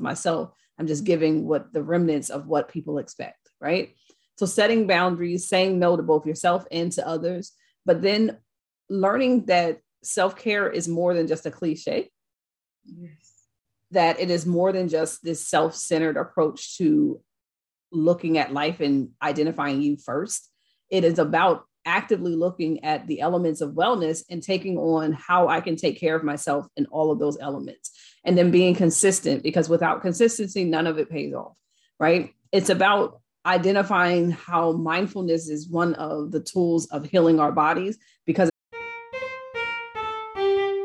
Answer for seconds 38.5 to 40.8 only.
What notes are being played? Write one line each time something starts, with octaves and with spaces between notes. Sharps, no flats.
A#4
C5
A#4
A4
G4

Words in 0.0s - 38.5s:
myself. I'm just giving what the remnants of what people expect, right? So setting boundaries, saying no to both yourself and to others, but then learning that self care is more than just a cliche Yes. That it is more than just this self centered approach to looking at life and identifying you first. It is about actively looking at the elements of wellness and taking on how I can take care of myself in all of those elements. And then being consistent because without consistency, none of it pays off, right? It's about identifying how mindfulness is one of the tools of healing our bodies because